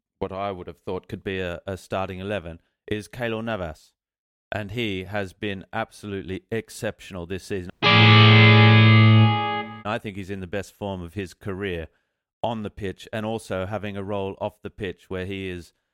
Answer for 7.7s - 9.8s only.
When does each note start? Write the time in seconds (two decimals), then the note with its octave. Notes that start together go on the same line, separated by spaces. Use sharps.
7.84 A2 G#4 D5